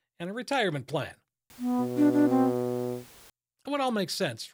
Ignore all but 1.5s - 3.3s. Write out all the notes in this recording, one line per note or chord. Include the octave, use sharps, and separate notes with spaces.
B3
B2
D4
D4
C4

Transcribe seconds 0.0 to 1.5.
and a retirement plan.